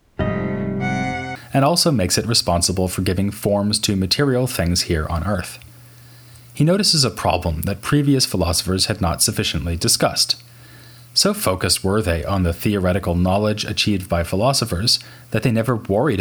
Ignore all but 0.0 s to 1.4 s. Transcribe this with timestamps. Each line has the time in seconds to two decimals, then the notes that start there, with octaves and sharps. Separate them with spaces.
0.19 F1 G#2 F3 G3 A3 D#5
0.78 C3 F#5